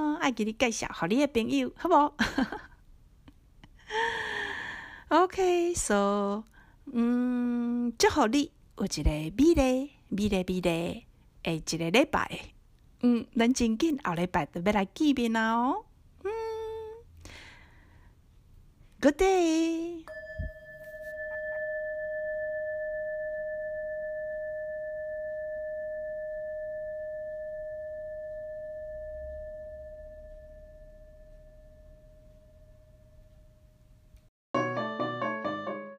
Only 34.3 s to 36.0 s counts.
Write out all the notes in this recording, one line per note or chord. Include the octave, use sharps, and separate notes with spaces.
B2 C#5
A3 D5
B2 D5
A3 C#5
G#2 D5
G#3 C#5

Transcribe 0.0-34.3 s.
爱给你介绍互你的朋友，好无？OK，so，嗯，祝福你有一个美丽、美丽、美丽下一个礼拜。嗯，咱真紧后礼拜就要来见面啦哦。嗯，Good day。